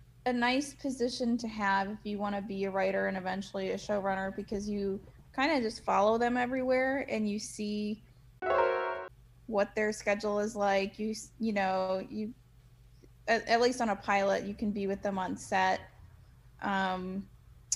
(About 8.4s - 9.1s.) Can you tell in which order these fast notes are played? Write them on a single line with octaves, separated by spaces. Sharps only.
F#4 E5 C#5 C5 A#4